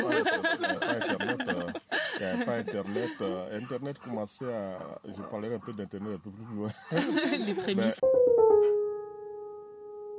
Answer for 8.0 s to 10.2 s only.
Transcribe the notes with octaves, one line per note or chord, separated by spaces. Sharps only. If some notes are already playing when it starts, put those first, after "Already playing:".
C5
B4
A#4
A4
G#4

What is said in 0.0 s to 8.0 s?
n'y avait pas Internet. Il n'y avait pas Internet. euh, n'y avait pas Internet. euh, Internet commençait à... Je parlerai un peu d'Internet un peu plus loin. Les Mais, prémices.